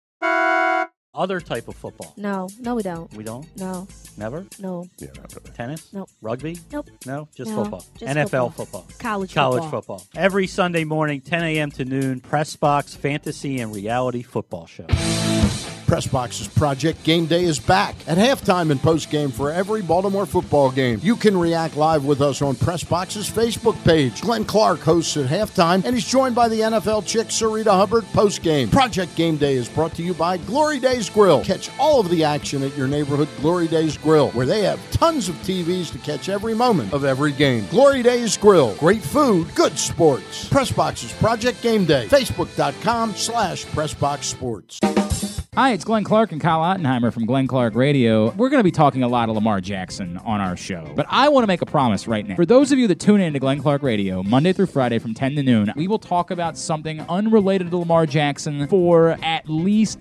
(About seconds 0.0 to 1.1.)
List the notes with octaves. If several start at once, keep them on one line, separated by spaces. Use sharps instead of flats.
E4 F#4 F5 F#5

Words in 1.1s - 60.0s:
other type of football. No, no, we don't. We don't? No. Never? No. Yeah, not really. Tennis? Nope. Rugby? Nope. No, just No, football. just NFL football. football. College College football. football. Every Sunday morning, 10 a.m. to noon, Press box Fantasy and Reality Football Show. Pressbox's Project Game Day is back at halftime and postgame for every Baltimore football game. You can react live with us on Press Pressbox's Facebook page. Glenn Clark hosts at halftime, and he's joined by the NFL chick Sarita Hubbard postgame. Project Game Day is brought to you by Glory Days Grill. Catch all of the action at your neighborhood Glory Days Grill, where they have tons of TVs to catch every moment of every game. Glory Days Grill. Great food, good sports. Pressbox's Project Game Day. Facebook.com slash Pressbox Sports. Hi, it's Glenn Clark and Kyle Ottenheimer from Glenn Clark Radio. We're going to be talking a lot of Lamar Jackson on our show, but I want to make a promise right now. For those of you that tune in to Glenn Clark Radio Monday through Friday from 10 to noon, we will talk about something unrelated to Lamar Jackson for at least